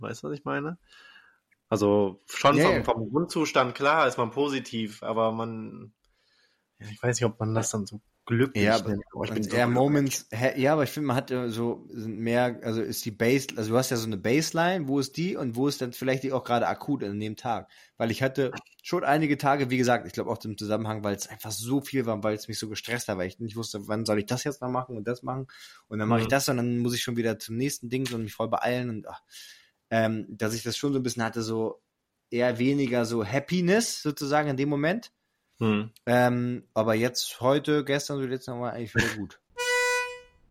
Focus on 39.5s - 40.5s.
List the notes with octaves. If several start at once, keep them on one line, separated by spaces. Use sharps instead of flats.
B4